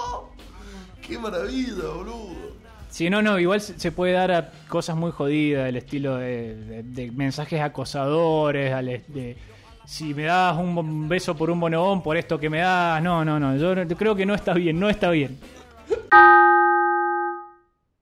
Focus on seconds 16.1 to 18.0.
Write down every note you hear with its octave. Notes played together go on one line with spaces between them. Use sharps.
F4 G#5 D#6 G6 A#6